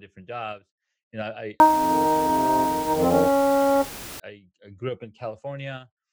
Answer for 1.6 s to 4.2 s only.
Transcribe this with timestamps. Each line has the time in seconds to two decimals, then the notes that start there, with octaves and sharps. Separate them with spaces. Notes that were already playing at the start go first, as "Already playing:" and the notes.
Already playing: D#4
1.69 F2
1.89 D#3
2.09 F2
2.29 C3
2.49 F2
2.68 D#3
2.89 F2
3.01 C4
3.09 D#3 C#4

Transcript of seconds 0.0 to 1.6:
different jobs. You know, I